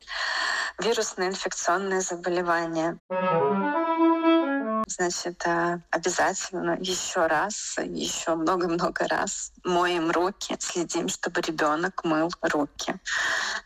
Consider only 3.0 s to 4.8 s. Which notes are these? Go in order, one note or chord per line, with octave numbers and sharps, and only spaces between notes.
F#3
F#3
E3
C#3
G3
D4
E4
E4
E4
E4
E4
C#4
A3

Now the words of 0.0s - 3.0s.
вирусные инфекционные заболевания.